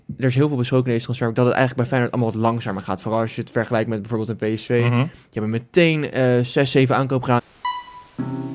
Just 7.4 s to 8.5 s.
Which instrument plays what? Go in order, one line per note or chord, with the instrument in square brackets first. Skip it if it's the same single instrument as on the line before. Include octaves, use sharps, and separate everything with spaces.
[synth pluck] B5
[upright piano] C3 [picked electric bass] E3 C#4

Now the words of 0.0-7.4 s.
Er is heel veel besproken in deze transfermarkt... dat het eigenlijk bij Feyenoord allemaal wat langzamer gaat. Vooral als je het vergelijkt met bijvoorbeeld een PSV. Mhm. Die hebben meteen eh zes, zeven aankopen gedaan.